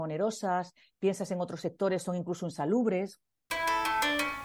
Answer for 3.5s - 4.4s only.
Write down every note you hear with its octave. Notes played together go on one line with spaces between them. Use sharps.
E4
A4
A3
D4
C#4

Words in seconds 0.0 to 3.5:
onerosas, piensas en otros sectores, son incluso insalubres,